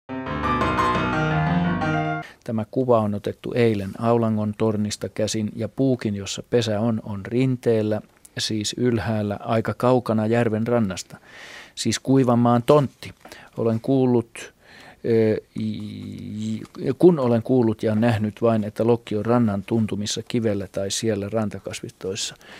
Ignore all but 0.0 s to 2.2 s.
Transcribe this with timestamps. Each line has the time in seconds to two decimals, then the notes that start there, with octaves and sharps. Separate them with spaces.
0.09 C3
0.26 D2
0.43 B2 D6
0.61 B1 C6
0.78 B2 C6
0.95 B1
1.13 D#3
1.30 D#2
1.47 F2
1.64 G1
1.81 D#3 G5
1.93 F5
2.05 F5